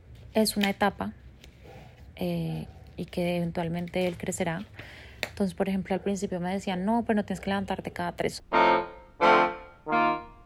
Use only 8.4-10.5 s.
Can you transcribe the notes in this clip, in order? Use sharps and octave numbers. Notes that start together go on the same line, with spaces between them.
A2 F3 C4 D#4
D3 F3 A3 C4
D#3 A#3 F4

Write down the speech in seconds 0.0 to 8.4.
es una etapa eh, y que eventualmente él crecerá entonces, por ejemplo, al principio me decían, no, pero no tienes que levantarte cada tres